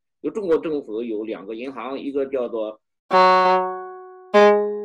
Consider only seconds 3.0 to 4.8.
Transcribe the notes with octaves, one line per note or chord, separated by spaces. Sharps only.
F#3
G#3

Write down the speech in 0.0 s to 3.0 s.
有中国政府有两个银行，一个叫做